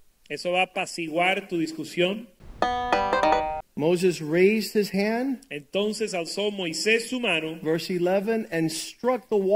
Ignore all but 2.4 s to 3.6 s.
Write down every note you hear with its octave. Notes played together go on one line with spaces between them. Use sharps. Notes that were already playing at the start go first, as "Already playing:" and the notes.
B3
G3 B4
C5
D#3
B4